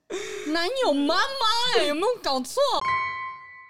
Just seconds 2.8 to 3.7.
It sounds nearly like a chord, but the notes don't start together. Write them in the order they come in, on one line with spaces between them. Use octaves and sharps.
C6 C#7 B6